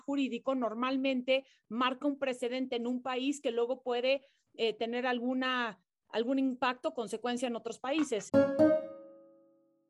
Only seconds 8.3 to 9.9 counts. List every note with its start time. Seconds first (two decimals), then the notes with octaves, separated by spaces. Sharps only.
8.34 C#4
8.59 D#4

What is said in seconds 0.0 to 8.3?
jurídico normalmente marca un precedente en un país que luego puede eh, tener alguna, algún impacto, consecuencia en otros países.